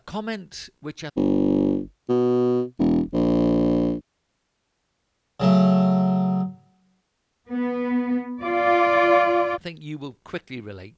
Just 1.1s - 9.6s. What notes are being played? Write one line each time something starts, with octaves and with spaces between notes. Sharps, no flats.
G1
B2
E1
A#1
C#3 F#3 A3
B3
F4 D5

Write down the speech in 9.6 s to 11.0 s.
think you will quickly relate